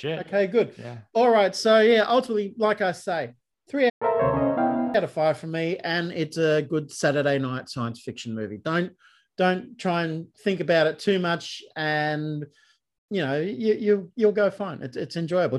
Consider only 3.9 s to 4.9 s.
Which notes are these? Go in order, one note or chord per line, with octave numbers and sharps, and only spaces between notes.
A4 A#4 C5 E5 F5 A#5
D2 C3 C5 C#5
C#4 D#5
B3 E4 F5 G5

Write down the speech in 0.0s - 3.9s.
it. Okay, good. Yeah. All right. So yeah, ultimately, like I say, three